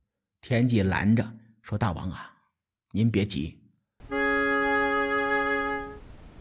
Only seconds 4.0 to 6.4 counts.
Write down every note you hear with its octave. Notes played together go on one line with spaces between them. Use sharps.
C#4 G#4